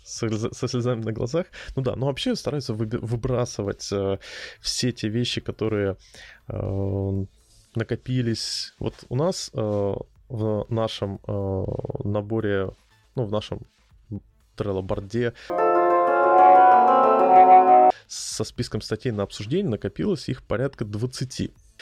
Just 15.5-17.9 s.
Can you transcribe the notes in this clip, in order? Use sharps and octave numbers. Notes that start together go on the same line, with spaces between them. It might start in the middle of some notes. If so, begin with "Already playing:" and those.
Already playing: F3 D#4 C#5
A4
F4
C5
C#4
F#4
C#4
B4
A#3
C4
A3
F#3
F#3
F#4
D#4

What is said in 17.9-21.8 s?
со списком статей на обсуждение накопилось их порядка 20.